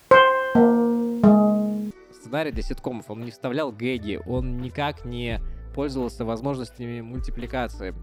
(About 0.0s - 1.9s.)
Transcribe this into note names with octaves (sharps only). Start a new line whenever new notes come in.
C5
A#3
G#3